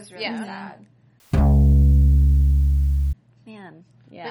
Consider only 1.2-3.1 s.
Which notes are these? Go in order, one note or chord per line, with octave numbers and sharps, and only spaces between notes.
C#2 A3